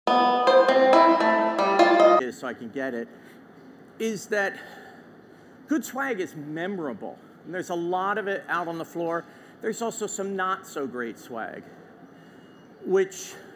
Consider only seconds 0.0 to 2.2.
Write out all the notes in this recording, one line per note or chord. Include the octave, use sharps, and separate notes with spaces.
B3
C5
C4
E4
A3
G3
F4
D#5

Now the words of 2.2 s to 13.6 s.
is so I can get it, is that good swag is memorable. And there's a lot of it out on the floor. There's also some not so great swag, which,